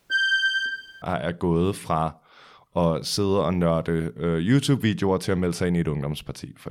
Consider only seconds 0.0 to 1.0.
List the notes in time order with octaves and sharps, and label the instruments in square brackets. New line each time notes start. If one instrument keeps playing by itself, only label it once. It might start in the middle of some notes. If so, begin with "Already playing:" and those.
[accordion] G6